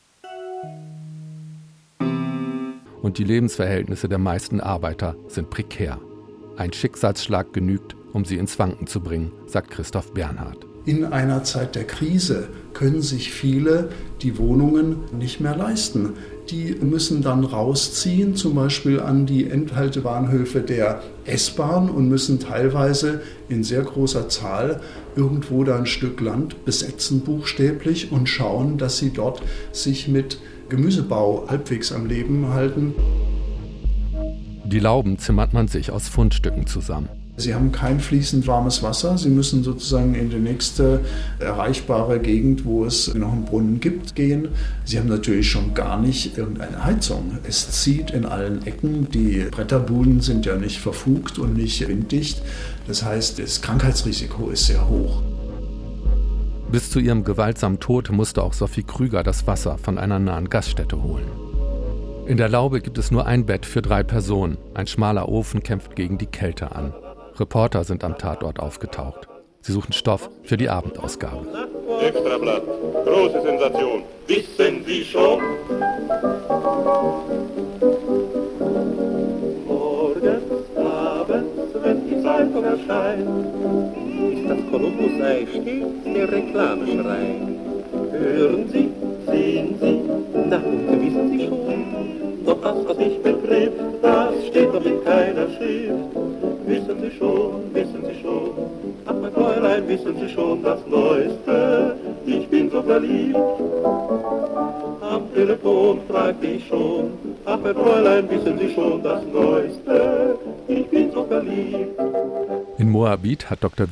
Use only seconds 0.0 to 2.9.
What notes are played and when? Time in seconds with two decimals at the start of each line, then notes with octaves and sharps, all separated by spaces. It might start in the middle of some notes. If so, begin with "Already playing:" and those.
0.24 F#4 E5 F#5
0.63 D#3
2.00 C3 E3 B3